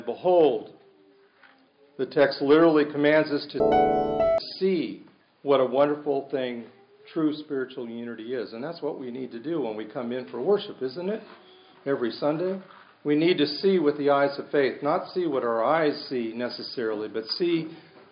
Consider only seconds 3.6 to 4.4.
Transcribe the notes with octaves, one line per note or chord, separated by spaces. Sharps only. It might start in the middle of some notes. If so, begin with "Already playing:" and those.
Already playing: E2 D3 A3 E5
F#5
E5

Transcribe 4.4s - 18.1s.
see what a wonderful thing true spiritual unity is. And that's what we need to do when we come in for worship, isn't it? every Sunday. We need to see with the eyes of faith, not see what our eyes see necessarily, but see